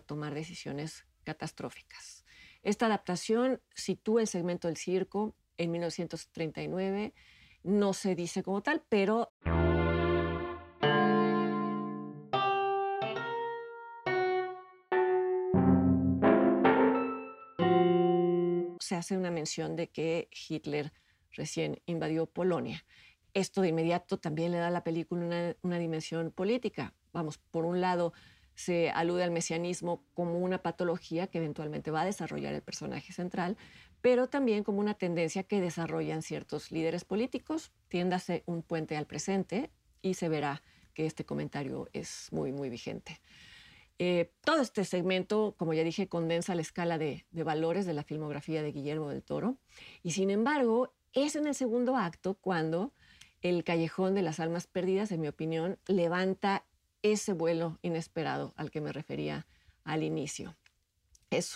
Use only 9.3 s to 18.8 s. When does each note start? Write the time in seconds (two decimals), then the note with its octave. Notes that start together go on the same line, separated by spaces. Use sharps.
9.46 E2 D4 F4
10.83 D3 G#3 F4
12.33 G4
13.02 A3
13.16 A#4
14.06 F#4
14.92 F#4 A5
15.54 F#2 C3 C4
16.22 G#3 C4 E4 F4 C#5
16.65 C4 G4 A4 A#4 C#5
16.95 E6
17.59 F3 F#4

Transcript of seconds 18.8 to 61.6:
se hace una mención de que Hitler recién invadió Polonia. Esto de inmediato también le da a la película una, dimensión política. Vamos, por un lado, se alude al mesianismo como una patología que eventualmente va a desarrollar el personaje central, pero también como una tendencia que desarrollan ciertos líderes políticos. Tiéndase un puente al presente y se verá que este comentario es muy, muy vigente. Eh, todo este segmento, como ya dije, condensa la escala de, de valores de la filmografía de Guillermo del Toro y sin embargo es en el segundo acto cuando el Callejón de las Almas Perdidas, en mi opinión, levanta ese vuelo inesperado al que me refería al inicio. Es,